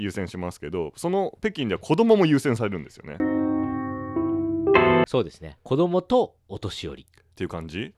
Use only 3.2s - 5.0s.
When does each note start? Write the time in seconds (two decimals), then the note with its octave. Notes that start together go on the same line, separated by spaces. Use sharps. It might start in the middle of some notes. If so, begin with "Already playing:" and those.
Already playing: C4 D#4 F#4
4.16 E4
4.67 G4
4.75 E3 B3 E4 F#4 A4 C5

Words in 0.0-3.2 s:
優先しますけどその北京では子供も優先されるんですよね。